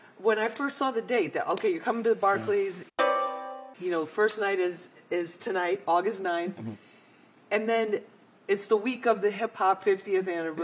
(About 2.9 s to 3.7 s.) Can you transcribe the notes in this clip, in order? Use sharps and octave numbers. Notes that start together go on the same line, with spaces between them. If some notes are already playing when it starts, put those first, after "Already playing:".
C4 B4 C#5 D5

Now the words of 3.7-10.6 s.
You know, first night is is tonight, August 9th. Mm-hmm. and then it's the week of the hip hop 50th anniversary.